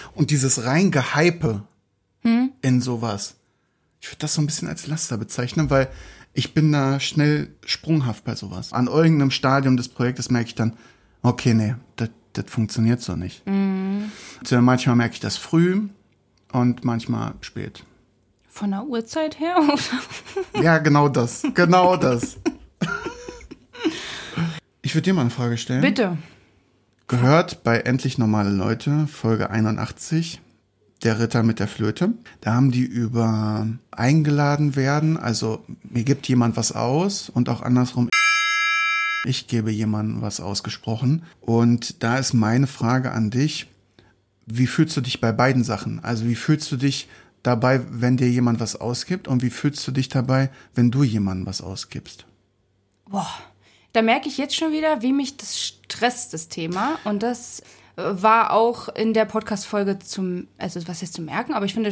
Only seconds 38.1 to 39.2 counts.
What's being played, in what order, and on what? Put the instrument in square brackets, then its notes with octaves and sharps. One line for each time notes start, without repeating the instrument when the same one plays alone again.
[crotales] E6 G#6 C7 D7 F7